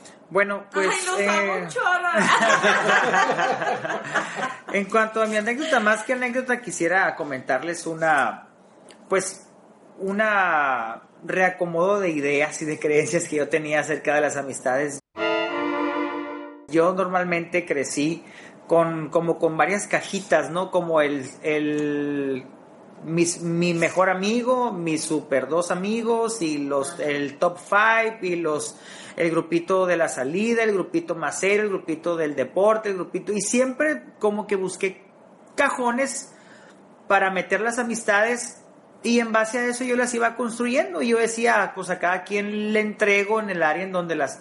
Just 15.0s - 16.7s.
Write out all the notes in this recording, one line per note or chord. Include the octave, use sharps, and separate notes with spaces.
E4 A4 D#5 F5 A5 B5
D4 F4 A#4 B4 D5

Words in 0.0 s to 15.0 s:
Bueno, pues... Ay, nos eh, en cuanto a mi anécdota, más que anécdota, quisiera comentarles una, pues, una reacomodo de ideas y de creencias que yo tenía acerca de las amistades.